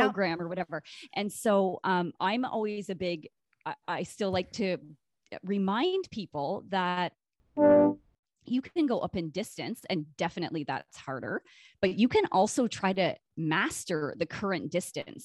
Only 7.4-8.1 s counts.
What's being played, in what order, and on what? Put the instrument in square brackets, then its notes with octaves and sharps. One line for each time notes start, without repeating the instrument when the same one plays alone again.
[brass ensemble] A#2 G3 B3 D4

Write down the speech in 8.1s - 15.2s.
you can go up in distance and definitely that's harder but you can also try to master the current distance.